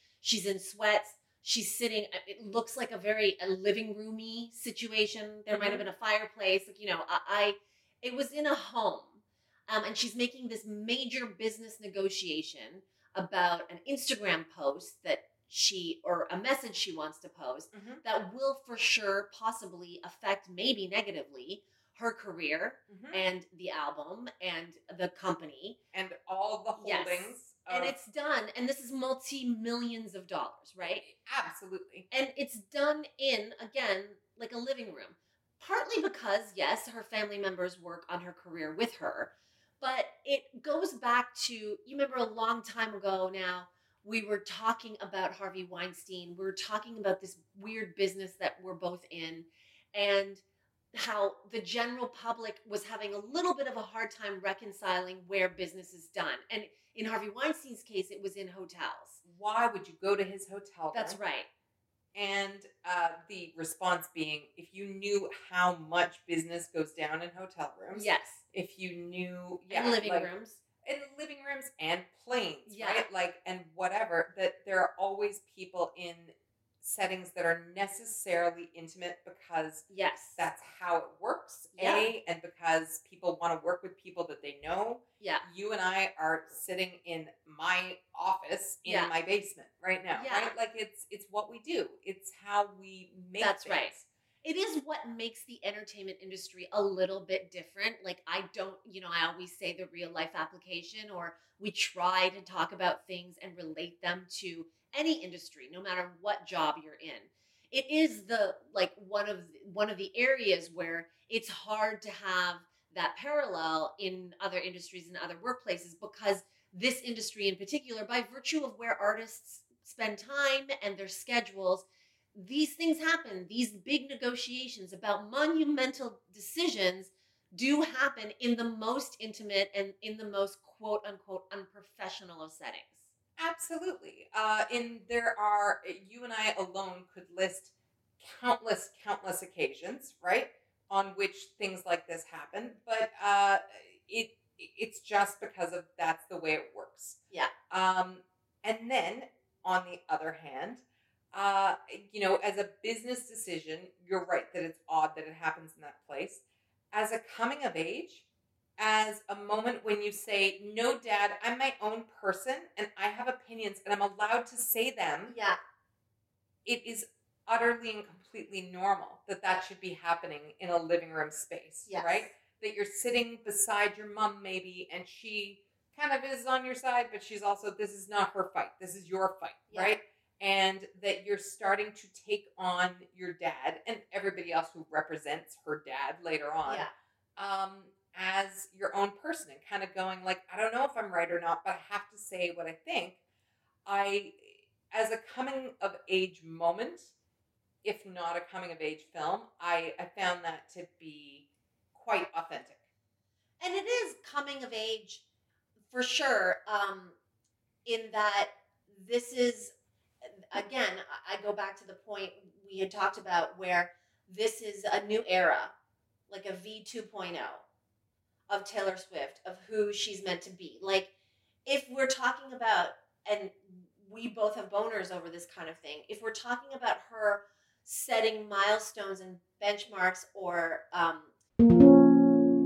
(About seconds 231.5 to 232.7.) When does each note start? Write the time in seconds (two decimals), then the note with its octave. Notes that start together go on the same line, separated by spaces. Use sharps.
231.59 A#3
231.70 F3
231.80 C#4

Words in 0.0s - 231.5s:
She's in sweats. She's sitting. uh, It looks like a very a living roomy situation. There might have been a fireplace. Like you know, I, I it was in a home, um, and she's making this major business negotiation about an Instagram post that she or a message she wants to post Mhm. that will for sure possibly affect maybe negatively her career and the album and the company. And all the holdings Yes. holdings and it's done and this is multi millions of dollars right? Absolutely. And it's done in again like a living room. Partly because yes her family members work on her career with her but it goes back to you remember a long time ago now we were talking about harvey weinstein. We were talking about this weird business that we're both in and how the general public was having a little bit of a hard time reconciling where business is done. And in harvey weinstein's case it was in hotels. Why would you go to his hotel that's right. And uh, the response being if you knew how much business goes down in hotel rooms yes. if you knew yeah and living like- rooms in living rooms and planes, Yeah. right? Like, and whatever, that there are always people in settings that are necessarily intimate because yes that's how it works, Yeah. A, and because people want to work with people that they know. yeah You and I are sitting in my office in Yeah. my basement right now, Yeah. right? Like it's it's what we do. It's how we make That's things. right. It is what makes the entertainment industry a little bit different. Like, I don't, you know, I always say the real life application, or we try to talk about things and relate them to any industry, no matter what job you're in. It is the like one of one of the areas where it's hard to have that parallel in other industries and other workplaces because this industry in particular, by virtue of where artists spend time and their schedules, these things happen. These big negotiations about monumental decisions do happen in the most intimate and in the most quote unquote unprofessional of settings. Absolutely. Uh, and there are, you and I alone could list countless, countless occasions, right, on which things like this happen. But uh, it it's just because of that's the way it works. Yeah. Um, and then on the other hand, uh, you know, as a business decision, you're right that it's odd that it happens in that place. As a coming of age, as a moment when you say, No, dad, I'm my own person and I have opinions and I'm allowed to say them, Yeah. it is utterly and completely normal that that should be happening in a living room space, Yes. right? That you're sitting beside your mom, maybe, and she kind of is on your side, but she's also, this is not her fight. This is your fight, Yeah. right? And that you're starting to take on your dad and everybody else who represents her dad later on Yeah. um, as your own person and kind of going like, I don't know if I'm right or not, but I have to say what I think. I, as a coming of age moment, if not a coming of age film, I, I found that to be quite authentic. And it is coming of age for sure, um, in that this is, again, I go back to the point we had talked about where this is a new era like a V 2.0 of Taylor Swift, of who she's meant to be. Like, if we're talking about, and we both have boners over this kind of thing, if we're talking about her setting milestones and benchmarks or, um,